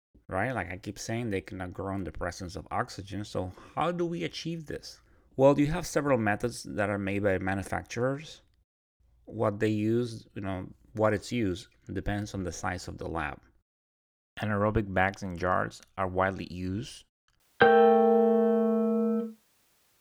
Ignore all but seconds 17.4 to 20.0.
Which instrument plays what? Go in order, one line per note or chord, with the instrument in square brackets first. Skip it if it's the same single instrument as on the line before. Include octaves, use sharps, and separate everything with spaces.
[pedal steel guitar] A3 A#4 G5 G6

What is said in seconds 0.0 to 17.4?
Right? Like I keep saying, they cannot grow in the presence of oxygen. So, how do we achieve this? Well, you have several methods that are made by manufacturers. What they use, you know, what it's used depends on the size of the lab. Anaerobic bags and jars are widely used